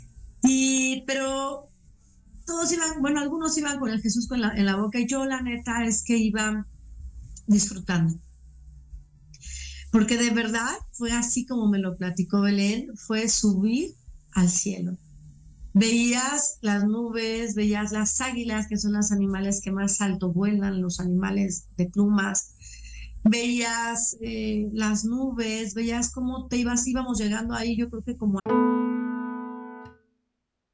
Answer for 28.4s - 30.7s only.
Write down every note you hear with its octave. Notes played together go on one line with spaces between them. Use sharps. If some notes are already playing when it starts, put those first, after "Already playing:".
A3 B3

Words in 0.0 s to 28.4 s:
Y, pero todos iban, bueno, algunos iban con el Jesús con la- en la boca y yo la neta es que iba disfrutando. Porque de verdad fue así como me lo platicó Belén, fue subir al cielo. Veías las nubes, veías las águilas, que son los animales que más alto vuelan, los animales de plumas. Veías eh, las nubes, veías cómo te ibas, íbamos llegando ahí, yo creo que como